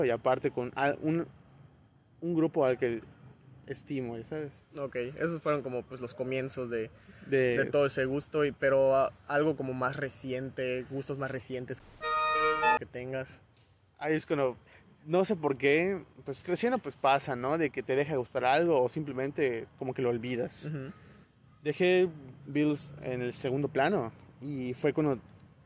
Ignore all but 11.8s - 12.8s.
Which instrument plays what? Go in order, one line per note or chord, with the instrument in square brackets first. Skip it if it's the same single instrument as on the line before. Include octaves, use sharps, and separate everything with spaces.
[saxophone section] A#4 [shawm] D#5
[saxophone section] D#3 A#4
[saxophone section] E2 D#5 [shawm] A5